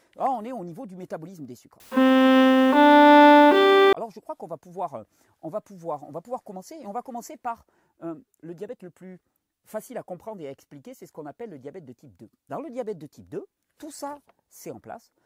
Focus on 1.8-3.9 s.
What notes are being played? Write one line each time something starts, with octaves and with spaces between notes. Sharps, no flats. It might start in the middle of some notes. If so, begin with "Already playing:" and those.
C4
D4
G4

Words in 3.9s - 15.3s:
Alors je crois qu'on va pouvoir, euh, on va pouvoir, on va pouvoir commencer, et on va commencer par euh, le diabète le plus facile à comprendre et à expliquer, c'est ce qu'on appelle le diabète de type 2. Dans le diabète de type 2, tout ça, c'est en place,